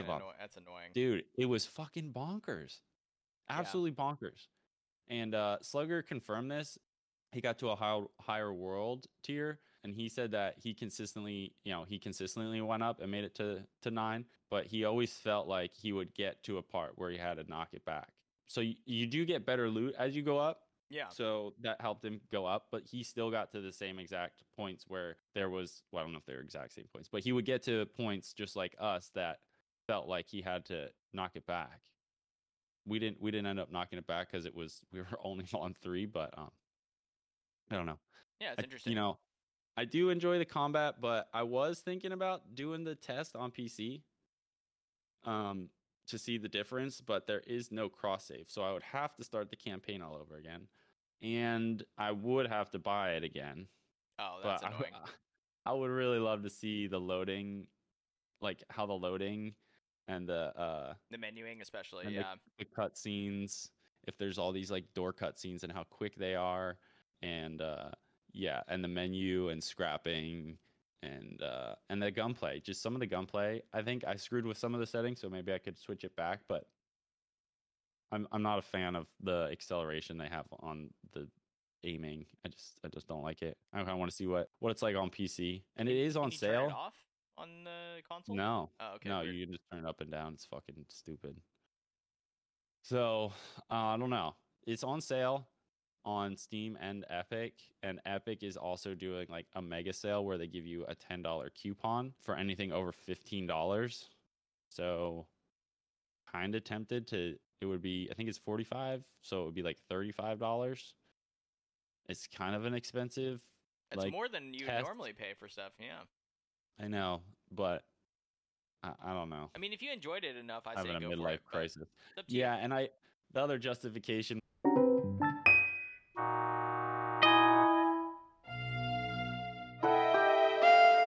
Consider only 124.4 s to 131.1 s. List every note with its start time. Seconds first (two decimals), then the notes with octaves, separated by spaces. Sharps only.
124.65 C#4 D4 F#4 G4 A#5
124.76 C4 B4
125.04 G2
125.20 D4 A5 E6 A6
125.46 D#7
126.17 A#2 D#4 F#4
127.23 E4 D#5 G#5
128.47 B1 F5
129.83 E4 A4 D#5 E5 F#5 G5
130.14 G4
130.62 F5